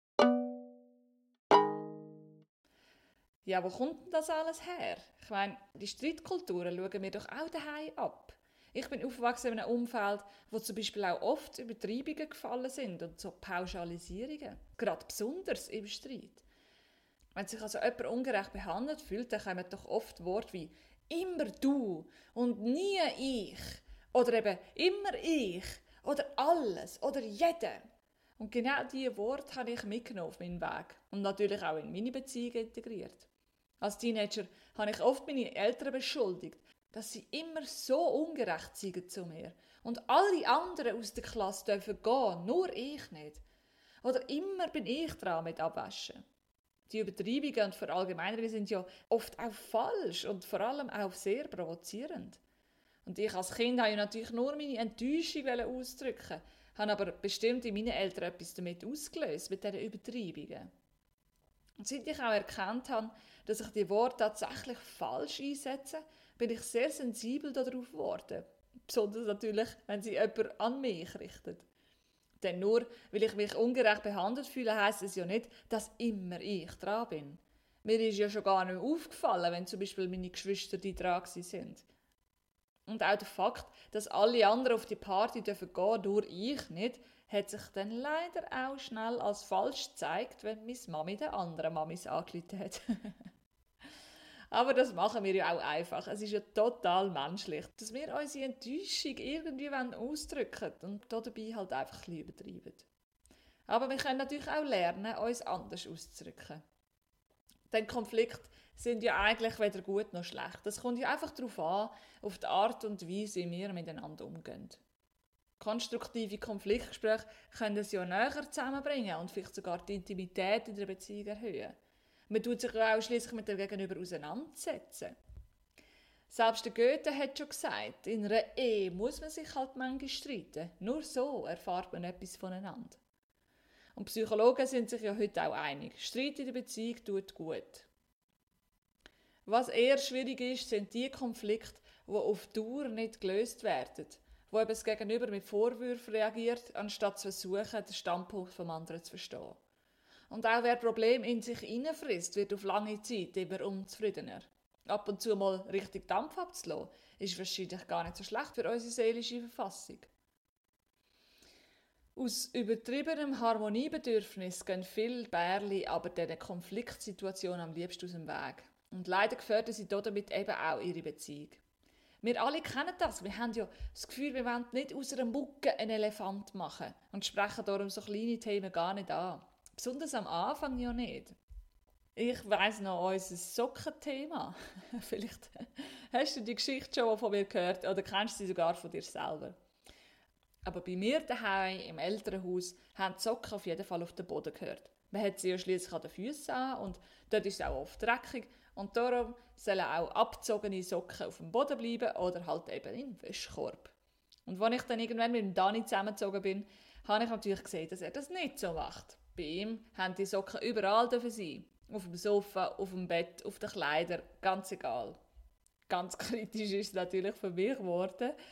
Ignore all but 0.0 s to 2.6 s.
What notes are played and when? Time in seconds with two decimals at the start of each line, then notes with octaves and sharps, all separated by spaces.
0.19 B3 D5
1.51 D#3 G#3 B5